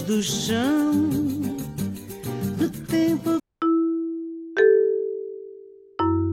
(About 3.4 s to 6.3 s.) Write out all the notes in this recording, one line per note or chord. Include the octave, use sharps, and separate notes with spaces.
E4
G4 A4
F#2 E4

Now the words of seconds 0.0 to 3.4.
do chão. No tempo